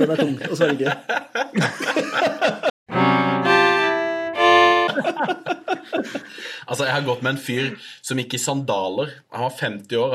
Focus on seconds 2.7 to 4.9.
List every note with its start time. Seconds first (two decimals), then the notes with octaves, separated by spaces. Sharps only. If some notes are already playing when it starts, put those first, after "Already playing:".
2.91 C3 F#3 G3 C#4
3.43 F4 G4 A5
3.81 E4
4.36 F4 A4 D5